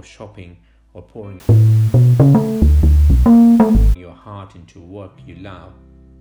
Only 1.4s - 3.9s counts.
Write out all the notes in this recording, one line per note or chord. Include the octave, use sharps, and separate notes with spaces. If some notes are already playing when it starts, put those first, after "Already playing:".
A2
B2
C#3
A3
D2
D2
B1
A#3
A3
G#1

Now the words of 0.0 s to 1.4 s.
shopping, or pouring